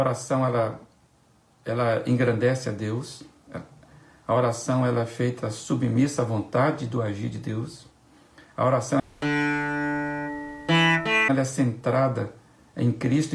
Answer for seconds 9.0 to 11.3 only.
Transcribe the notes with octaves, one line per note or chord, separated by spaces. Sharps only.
D3
E3
A3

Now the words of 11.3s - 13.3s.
ela é centrada em Cristo